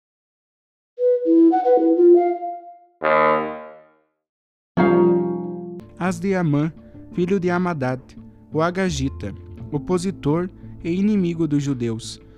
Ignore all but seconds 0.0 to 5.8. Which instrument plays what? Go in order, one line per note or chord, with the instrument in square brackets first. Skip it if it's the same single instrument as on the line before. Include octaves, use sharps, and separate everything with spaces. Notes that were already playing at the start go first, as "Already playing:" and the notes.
[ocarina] B4
E4
F#5
B4
E4
F4
F5
[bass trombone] D#2
[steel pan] F3 G3 [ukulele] C#4 D#4 F5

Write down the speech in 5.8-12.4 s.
as de Amã, filho de Amadad, o Agagita, opositor e inimigo dos judeus,